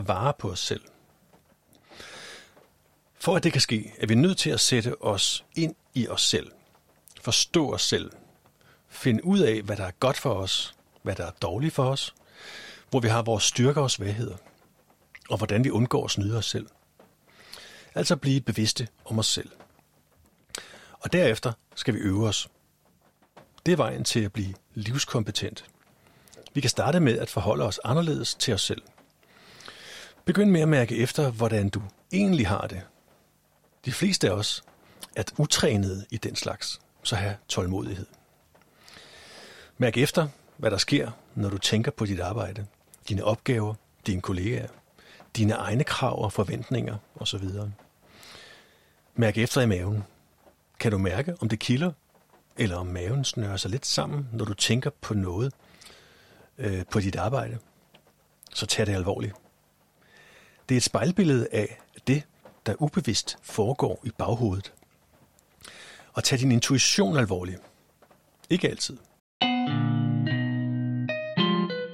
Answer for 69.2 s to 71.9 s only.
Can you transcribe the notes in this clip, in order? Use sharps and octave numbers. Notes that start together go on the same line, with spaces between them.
B3 C5 F#5
A#2 D3
B2 D#4
D#5
F3 G3 G#3 F4 C6
B4